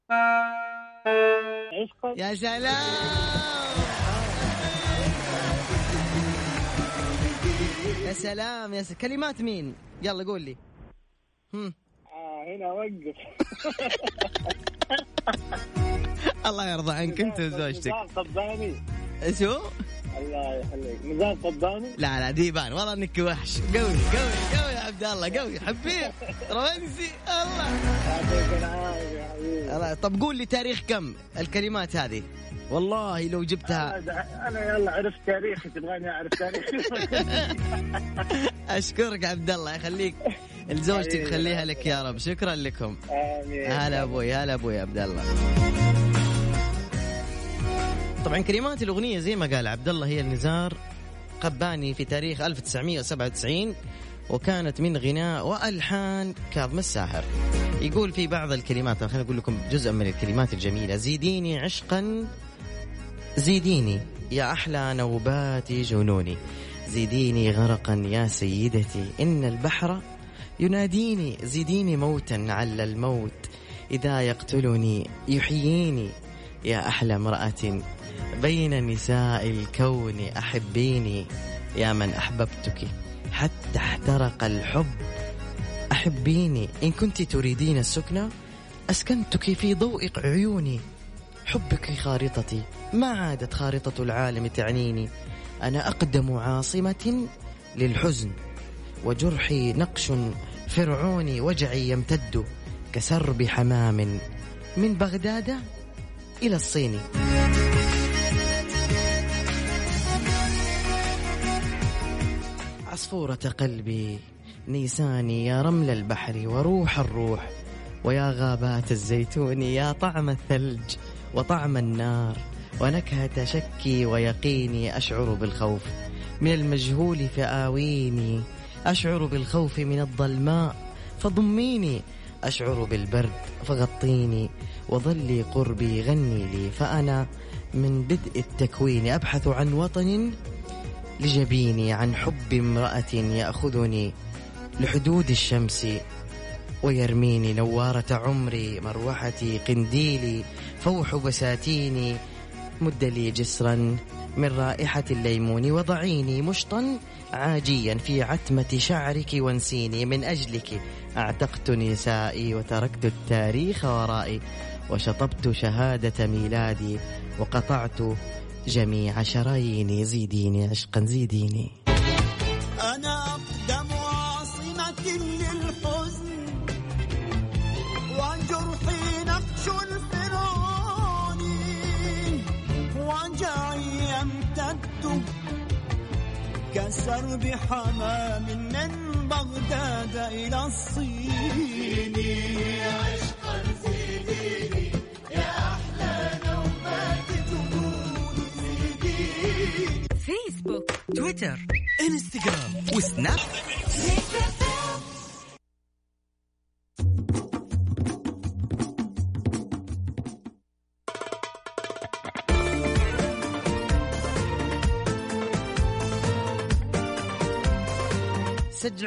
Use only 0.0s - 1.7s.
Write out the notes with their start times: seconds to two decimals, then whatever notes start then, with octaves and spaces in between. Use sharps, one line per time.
0.11 A#3
1.06 A3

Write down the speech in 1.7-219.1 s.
عشقا يا سلام. يا سلام يا سلام كلمات مين؟ يلا قول لي. هم. آه هنا وقف. الله يرضى عنك انت وزوجتك. شو؟ الله يخليك. نزار قباني؟ لا لا ديبان. والله إنك وحش. قوي قوي قوي يا عبد الله قوي. حبيب. رومانسي الله. يعطيك العافية يا حبيبي. الله. طب قول لي تاريخ كم؟ الكلمات هذه. والله لو جبتها. أنا أنا يلا عرفت تاريخي تبغاني أعرف تاريخي. أشكرك عبد الله. يخليك لزوجتك خليها لك يا رب. شكرا لكم. آمين. هلا أبوي هلا أبوي عبد الله. طبعا كلمات الأغنية زي ما قال عبد الله هي النزار قباني في تاريخ 1997 وكانت من غناء وألحان كاظم الساهر يقول في بعض الكلمات خليني أقول لكم جزء من الكلمات الجميلة زيديني عشقا زيديني يا أحلى نوبات جنوني. زيديني غرقا يا سيدتي إن البحر يناديني زيديني موتا عل الموت. إذا يقتلني يحييني يا أحلى امرأة بين نساء الكون أحبيني يا من أحببتك. حتى احترق الحب. أحبيني. إن كنت تريدين السكنى أسكنتك في ضوء عيوني. حبك خارطتي. ما عادت خارطة العالم تعنيني. أنا أقدم عاصمة للحزن وجرحي نقش فرعوني وجعي يمتد كسرب حمام. من بغداد إلى الصين. عصفورة قلبي نيساني يا رمل البحر وروح الروح ويا غابات الزيتون يا طعم الثلج وطعم النار ونكهة شكي ويقيني أشعر بالخوف من المجهول فآويني أشعر بالخوف من الظلماء فضميني أشعر بالبرد فغطيني وظلي قربي غني لي فأنا من بدء التكوين أبحث عن وطن لجبيني عن حب امرأة يأخذني لحدود الشمس ويرميني نوارة عمري مروحتي قنديلي فوح بساتيني. مد لي جسرا من رائحة الليمون وضعيني مشطا عاجيا في عتمة شعرك وانسيني. من أجلك أعتقت نسائي وتركت التاريخ ورائي وشطبت شهادة ميلادي وقطعت جميع شراييني زيديني عشقا زيديني. أنا أقدم عاصمة للحزن وجرحي نقش الفرعون وجعي يمتد كسرب حمام من بغداد إلى الصين. تويتر انستغرام وسناب سجل